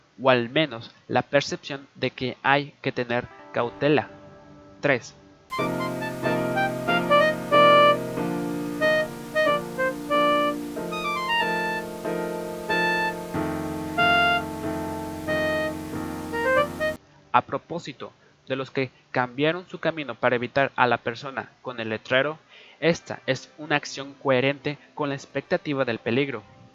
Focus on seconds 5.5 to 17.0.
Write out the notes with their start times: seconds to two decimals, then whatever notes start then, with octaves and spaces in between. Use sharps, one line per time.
5.52 C6
5.58 C3 F3 A#3 D#4 A#4 D6
5.80 C6
6.01 A5
6.23 C3 F3 A#3 D#4 A#4 A5
6.56 G5
6.87 C3 F3 A#3 D#4 A#4 F5
7.10 D5
7.19 D#5
7.52 C3 F3 A#3 D#4 A#4 D5
8.17 D3 F3 A#3 D4
8.81 D3 F3 A#3 D4 D#5
9.35 D#5
9.46 D3 F3 A#3 D4 D5
9.78 C5
10.10 D3 F3 A#3 D4 D5
10.75 F3 A3 D#4 A#4
10.92 D#6
11.04 D6
11.16 C6
11.28 A#5
11.39 F3 A3 D#4 A#4 A5
12.05 F3 A3 D#4 A#4
12.69 F3 A3 D#4 A#4 A5
13.34 F2 D#3 A3
13.98 F2 D#3 A3 F5
14.63 F2 D#3 A3
15.27 F2 D#3 A3 D#5
15.93 F2 D#3 A#3
16.32 A#4
16.45 C5
16.56 F2 D#3 A#3 D5
16.80 D#5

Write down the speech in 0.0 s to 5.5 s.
o al menos la percepción de que hay que tener cautela. 3.